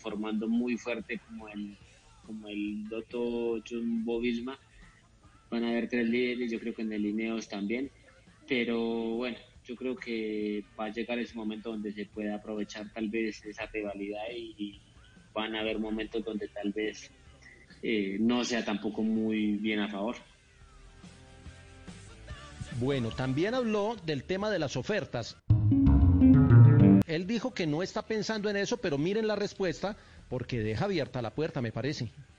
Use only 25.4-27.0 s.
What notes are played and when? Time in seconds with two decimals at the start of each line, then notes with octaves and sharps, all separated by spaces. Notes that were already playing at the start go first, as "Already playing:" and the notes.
25.50 G#2
25.71 C#4
25.86 C#2
26.01 F2
26.21 C4
26.34 C#3
26.50 A#2
26.64 D3
26.80 G2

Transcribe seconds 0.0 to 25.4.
formando muy fuerte como el, como el Dotto Jumbo Visma. Van a haber tres líderes, yo creo que en el Ineos también. Pero bueno, yo creo que va a llegar ese momento donde se pueda aprovechar tal vez esa rivalidad y van a haber momentos donde tal vez eh, no sea tampoco muy bien a favor. Bueno, también habló del tema de las ofertas.